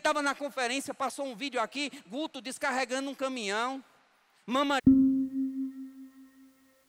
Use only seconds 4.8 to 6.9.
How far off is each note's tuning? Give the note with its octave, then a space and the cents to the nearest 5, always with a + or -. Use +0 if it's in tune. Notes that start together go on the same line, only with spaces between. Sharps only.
C4 +30